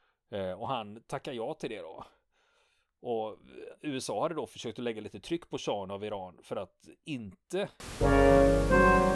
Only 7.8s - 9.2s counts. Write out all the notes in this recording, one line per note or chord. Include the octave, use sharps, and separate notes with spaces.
G1 C#3 A#4 C#5 D5
E3
F#3 G3 C#4 C5 C#5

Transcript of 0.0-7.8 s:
Eh, och han tackar ja till det då. Och USA hade då försökt att lägga lite tryck på shahen av Iran för att inte